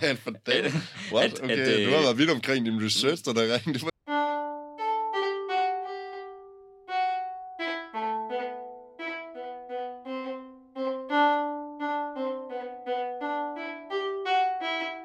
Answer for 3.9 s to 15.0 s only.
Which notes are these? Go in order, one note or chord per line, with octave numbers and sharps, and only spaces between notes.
D4
A4
G4
F#4
G4
F#4
E4
A3
B3
E4
B3
B3
C4
C4
D4
D4
C4
B3
B3
D4
E4
G4
F#4
E4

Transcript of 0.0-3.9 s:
Alt for damerne? What? At, okay, at, du har været vidt omkring din research, der der ring, det må